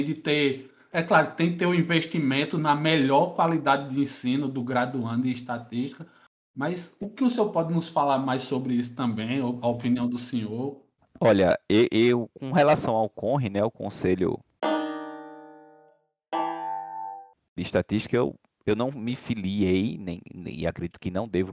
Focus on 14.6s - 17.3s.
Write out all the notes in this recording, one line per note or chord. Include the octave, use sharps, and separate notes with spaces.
D#3 D4 D#4
E3 G5 A5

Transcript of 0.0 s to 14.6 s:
de ter é claro que tem que ter um investimento na melhor qualidade de ensino do graduando em estatística, mas o que o senhor pode nos falar mais sobre isso também, a opinião do senhor? Olha, eu, com relação ao CONRE, né, o Conselho